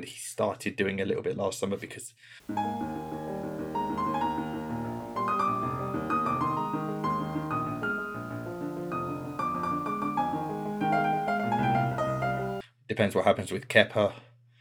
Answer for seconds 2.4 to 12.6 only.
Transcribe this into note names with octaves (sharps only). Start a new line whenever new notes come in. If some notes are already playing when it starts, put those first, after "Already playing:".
G#2
G#5
A#3
D#2
D#2
D#2
G3
D#2
D#2
G#3 A#5
D#2
C6
D#2
G#5
D#2 A#5
D#2
D#2
A#2
A#1
A#2
G3 C6
G3 D#6
D6
A#1
F1
G3
D#2
D#2 D#6
F1 D6
D#3 C6
G#3 A#5
D#3
G#3
D#2 C6
D#3
D#3
A#1 D#6
A#1
G#3 F6
G#3
A#1
A#1
F3
D3
F3
F1 D#6
D3
D3
F2 D6
F2
D6
D3
G#3 D6
D3 D6
F2 G#5
D#3
G#3
G#3
D#3 G5
G#3 F5
G5
G#3
G#3 F5
A#2 F5
G#5
C2 G5
C2 F5
C2
D#5
C2
G3 F5
G3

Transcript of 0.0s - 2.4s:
he started doing a little bit last summer because